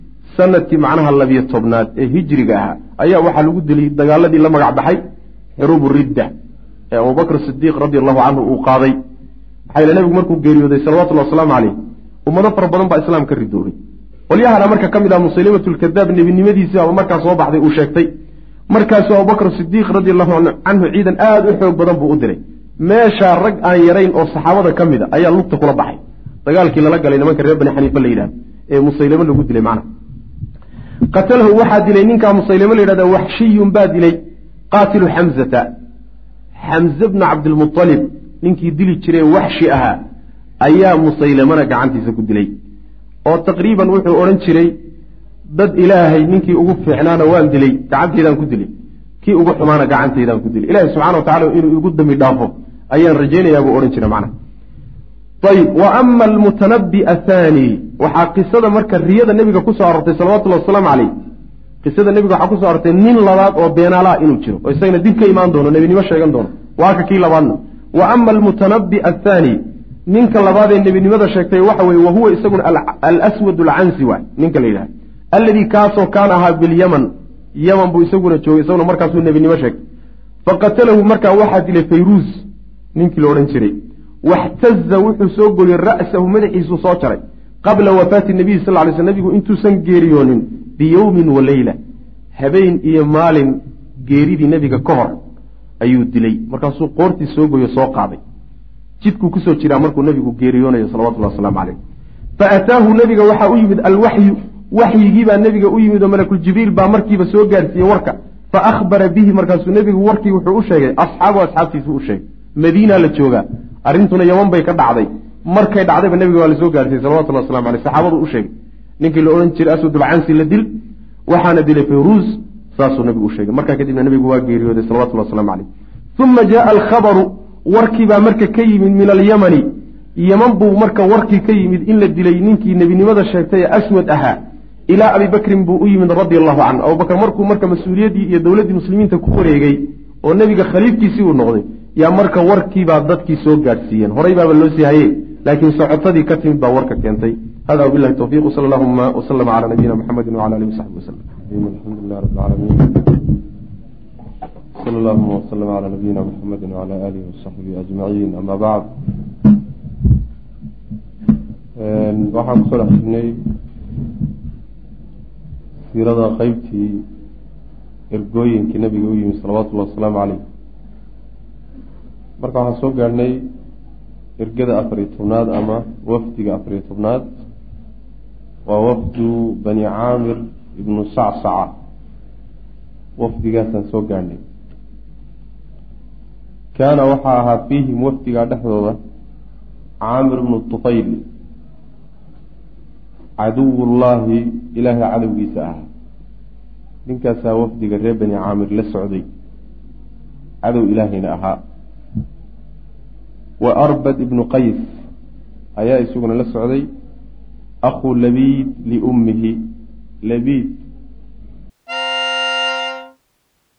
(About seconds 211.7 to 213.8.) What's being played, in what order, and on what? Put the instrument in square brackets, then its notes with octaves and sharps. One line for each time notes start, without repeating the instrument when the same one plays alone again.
[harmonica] C4 F5 A#5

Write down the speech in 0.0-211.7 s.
Sanadkii macnaha labiyo tobnaad ee hijriga ahaa ayaa waxaa lagu dilay dagaaladii la magac baxay xuruubu ridda ee abubakr sidiiq radi allahu canhu uu qaaday. Maxaa yele nebigu markuu geeriyooday salawatullahi wasalaamu caleyh ummado fara badan baa islaam ka ridoobay. Qolyahana marka ka mid ah musaylimatu lkadaab nebinimadiisii aba markaa soo baxday uu sheegtay. Markaasuu abubakr sidiiq radi allahu canhu ciidan aada u xoog badan buu u diray meeshaa rag aan yarayn oo saxaabada ka mid a ayaa lugta kula baxay dagaalkii lala galay nimanka reer bani xaniifa la yidhahdo ee musaylimo lagu dilay macna. Qatalahu waxaa dilay ninkaa musaylimo la yidhahda waxshiyun baa dilay qaatilu xamzata. Xamze bna cabdilmualib ninkii dili jiree waxshi ahaa ayaa musaylamana gacantiisa ku dilay. Oo taqriiban wuxuu odhan jiray dad ilaahay ninkii ugu fiicnaana waan dilay gacanteydaan ku dilay. Kii ugu xumaana gacanteydaan ku dilay. Ilahi subxana wa tacala inuu igu dambi dhaafo ayaan rajaynayaa buu odhan jira macnaha ayib wa ama almutanabi athani. Waxaa qisada marka riyada nebiga ku soo arortay salawatullahi wasalaamu caleyh qisada nebiga waxaa ku soo arortay nin labaad oo beenaalaa inuu jiro. Oo isagana dib ka imaan doono nebinimo sheegan doono? Waa ka kii labaadna wa ama almutanabi athani. Ninka labaadee nebinimada sheegtay waxa weye wahuwa isaguna alswad alcansi waay. Ninka la yidhaha alladii kaasoo kaana ahaa bilyaman yaman. Buu isaguna joogay isaguna markaasuu nebinimo sheegtay. Faqatalahu markaa waxaa dilay fayruus ninkii la odhan jiray waxtaza wuxuu soo goliyey ra'sahu madaxiisuu soo jaray qabla wafaati nabiyi sal ly sl nebigu intuusan geeriyoonin biyowmin wa leyla habeen iyo maalin geeridii nebiga ka hor ayuu dilay markaasuu qoortii soo goyo soo qaaday jidkuu ku soo jiraa markuu nebigu geeriyoonayo salawatullahi wasalaamu caleyh fa ataahu nebiga waxaa u yimid alwaxyu waxyigiibaa nebiga u yimid oo malakuljibriil baa markiiba soo gaarsiiyey warka fa akhbara bihi markaasuu nebigu warkii wuxuu u sheegay asxaabu asxaabtiisu u sheegay madiina la joogaa arrintuna yaman bay ka dhacday. Markay dhacdayba nebiga waa la soo gaarsiiyey salawatullahi waslamu aleyh saxaabadu u sheegay ninkii la odhan jiray aswadulcansi la dil waxaana dilay fayruus saasuu nabigu u sheegay. Markaa kadibna nabigu waa geeriyooday salawatullah waslamu caleyh uma jaaa alkhabaru warkii baa marka ka yimid min alyamani. Yeman buu marka warkii ka yimid in la dilay ninkii nebinimada sheegtay ee aswad ahaa ilaa abi bakrin buu u yimid radia allahu canhu. Abubakr markuu marka mas'uuliyaddii iyo dowladdii muslimiinta ku wareegay oo nebiga khaliifkiisii uu noqday yaa marka warkiibaa dadkii soo gaadhsiiyeen. Horay baaba loo sii haye laakiin socotadii ka timid baa warka keentay. Hada wabilahi towfiq wsala allahuma wslama cala nabiyina mxamedi wcala alihi wasaxbi waslm allahuma wslm cala nabiyina mxamedi wcala alihi wasaxbihi ajmaciin ama bacd waxaan ku soo dhex jirnay siirada qeybtii ergooyinkii nabiga u yimi salawatullahi wasalaamu caleyh marka waxaan soo gaadhnay ergada afariyo tobnaad ama wafdiga afariyo tobnaad waa wafdu bani caamir ibnu sacsaca. Wafdigaasaan soo gaadhnay kaana waxaa ahaa fiihim wafdigaa dhexdooda caamir ibnu tufayl caduwullaahi ilaahay cadowgiisa ahaa ninkaasaa wafdiga reer bani caamir la socday. Cadow ilaahayna ahaa. Wa arbad ibnu qays ayaa isaguna la socday. Akhuu labiid liummihi labiid